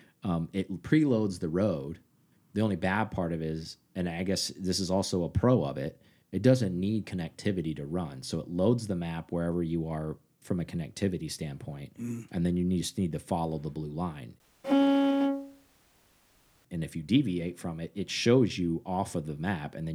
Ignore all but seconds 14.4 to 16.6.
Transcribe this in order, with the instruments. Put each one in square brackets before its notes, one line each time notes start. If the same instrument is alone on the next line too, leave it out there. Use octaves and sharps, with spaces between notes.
[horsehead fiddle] C#4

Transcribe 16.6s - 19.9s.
And if you deviate from it, it shows you off of the map, and then